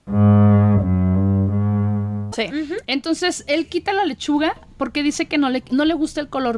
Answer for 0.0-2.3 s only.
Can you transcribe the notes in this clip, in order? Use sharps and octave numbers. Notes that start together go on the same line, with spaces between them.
G#2
F#2
G2
G#2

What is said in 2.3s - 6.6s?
Sí. Entonces, él quita la lechuga porque dice que no le, no le gusta el color